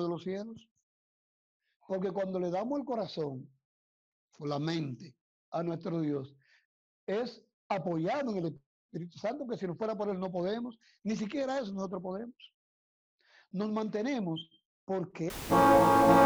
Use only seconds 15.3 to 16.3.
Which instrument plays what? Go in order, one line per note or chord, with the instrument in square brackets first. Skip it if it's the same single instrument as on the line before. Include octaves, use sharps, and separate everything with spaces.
[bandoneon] A2 F3 A#3 C#4
A2 F3 A#3 C#4
A2 F3 A#3 C#4